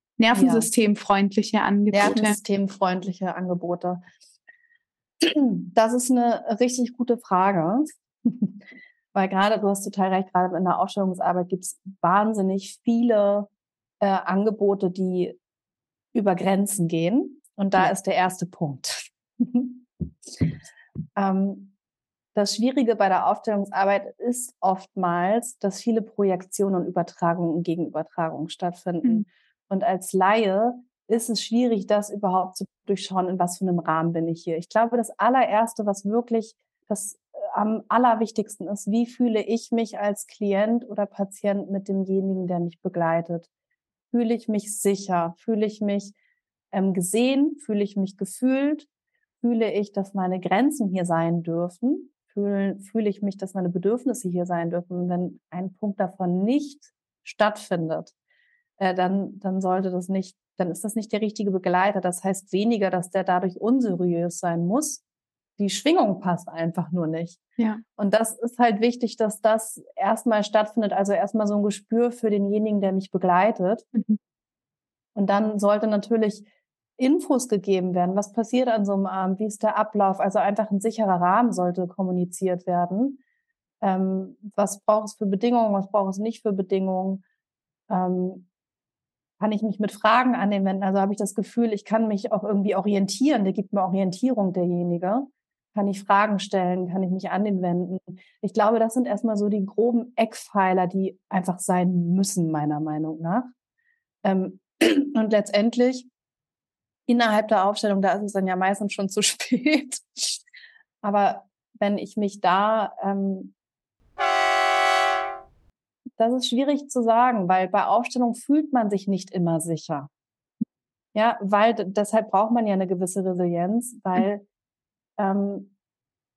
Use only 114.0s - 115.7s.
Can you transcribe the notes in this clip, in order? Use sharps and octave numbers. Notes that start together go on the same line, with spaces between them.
F4 G4 C#5 E5 F#5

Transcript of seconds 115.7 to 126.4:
das ist schwierig zu sagen, weil bei Aufstellung fühlt man sich nicht immer sicher. Ja, weil deshalb braucht man ja eine gewisse Resilienz, weil ähm,